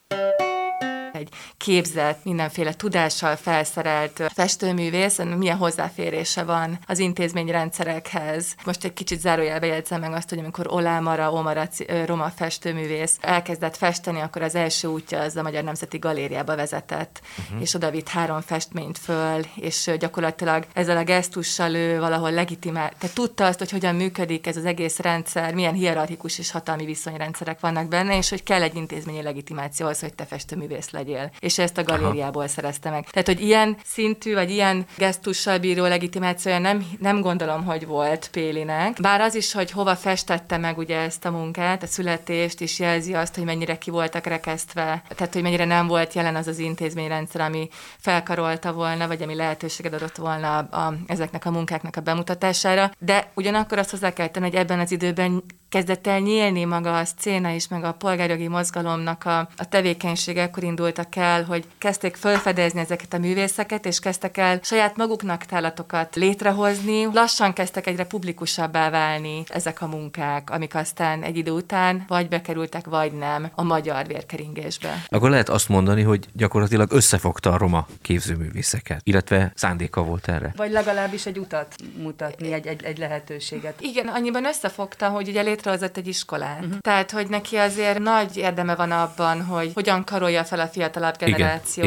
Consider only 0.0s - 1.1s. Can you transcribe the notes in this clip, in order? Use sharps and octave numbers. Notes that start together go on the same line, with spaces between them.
G3
F#4
C4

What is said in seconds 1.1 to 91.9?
egy képzett, mindenféle tudással felszerelt festőművész, milyen hozzáférése van az intézményrendszerekhez. Most egy kicsit zárójelbe jegyzem meg azt, hogy amikor Olámara, Omara, roma festőművész elkezdett festeni, akkor az első útja az a Magyar Nemzeti Galériába vezetett, uh-huh. és oda vitt három festményt föl, és gyakorlatilag ezzel a gesztussal ő valahol legitimál, tehát tudta azt, hogy hogyan működik ez az egész rendszer, milyen hierarchikus és hatalmi viszonyrendszerek vannak benne, és hogy kell egy intézményi legitimáció az, hogy te festőművész legyél. És ezt a galériából Aha. szerezte meg. Tehát, hogy ilyen szintű, vagy ilyen gesztussal bíró legitimációja nem, nem gondolom, hogy volt Pélinek. Bár az is, hogy hova festette meg ugye ezt a munkát, a születést is jelzi azt, hogy mennyire ki voltak rekesztve, tehát, hogy mennyire nem volt jelen az az intézményrendszer, ami felkarolta volna, vagy ami lehetőséget adott volna a, a, ezeknek a munkáknak a bemutatására. De ugyanakkor azt hozzá kell tenni, hogy ebben az időben kezdett el nyílni maga a szcéna is, meg a polgárjogi mozgalomnak a, a tevékenysége, akkor indultak el, hogy kezdték felfedezni ezeket a művészeket, és kezdtek el saját maguknak tálatokat létrehozni. Lassan kezdtek egyre publikusabbá válni ezek a munkák, amik aztán egy idő után vagy bekerültek, vagy nem a magyar vérkeringésbe. Akkor lehet azt mondani, hogy gyakorlatilag összefogta a roma képzőművészeket, illetve szándéka volt erre. Vagy legalábbis egy utat mutatni, egy, egy, egy lehetőséget. Igen, annyiban összefogta, hogy ugye létrehozott egy iskolát. Uh-huh. Tehát, hogy neki azért nagy érdeme van abban, hogy hogyan karolja fel a fiatalabb generációt,